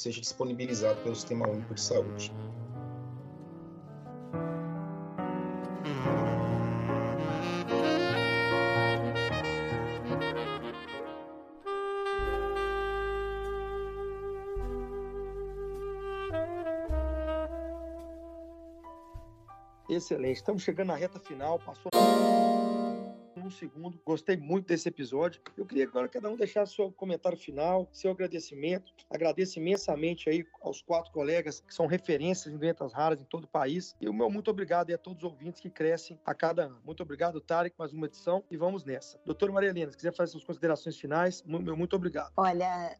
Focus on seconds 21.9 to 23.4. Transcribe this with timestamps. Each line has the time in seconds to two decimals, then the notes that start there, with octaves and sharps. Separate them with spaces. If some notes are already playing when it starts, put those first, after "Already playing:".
21.93 G3 G#3 A#3 F4 C5